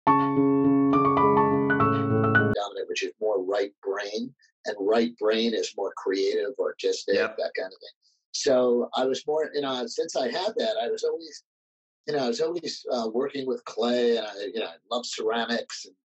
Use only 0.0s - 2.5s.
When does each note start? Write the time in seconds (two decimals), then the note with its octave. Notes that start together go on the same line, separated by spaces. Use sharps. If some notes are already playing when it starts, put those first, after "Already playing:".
0.07 C#3 A5 C#6
0.36 C#3
0.64 C#3
0.93 C#3 D6
1.05 C#6
1.17 B5 D6
1.23 G#3
1.37 A5 C#6
1.51 C#3
1.70 F#6
1.80 A2 C#6 E6
2.10 A2
2.24 E6
2.35 G#3 F#6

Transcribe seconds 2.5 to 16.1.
dominant, which is more right brain and right brain is more creative, artistic, yep. that kind of thing. So I was more, you know, since I had that, I was always, you know, I was always uh, working with clay, and I, you know, I love ceramics and